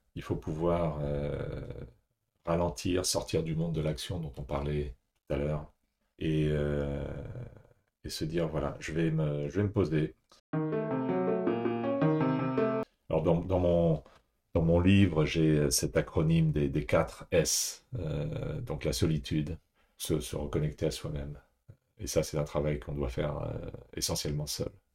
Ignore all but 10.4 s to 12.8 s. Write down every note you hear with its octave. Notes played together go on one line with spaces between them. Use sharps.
D#3
A3
C3
F#3
A3
A#2
A#2
C#4
D#3
C3
C3
A3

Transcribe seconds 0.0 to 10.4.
Il faut pouvoir ralentir, sortir du monde de l'action dont on parlait tout à l'heure et, euh, et se dire voilà, je vais me, je vais me poser.